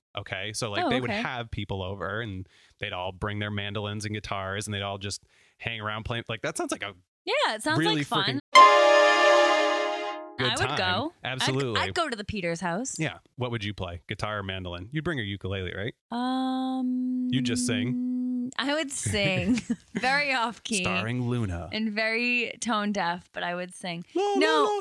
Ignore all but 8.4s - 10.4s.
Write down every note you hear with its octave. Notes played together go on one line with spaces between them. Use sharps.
D#4 F4 G#4 D5 C6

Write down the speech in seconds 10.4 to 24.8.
I would time. go. Absolutely. I'd, I'd go to the Peters house. yeah. What would you play? Guitar or mandolin? You'd bring your ukulele, right? Um You just sing? I would sing. very off key. Starring Luna. and very tone deaf, but I would sing. La, la, No.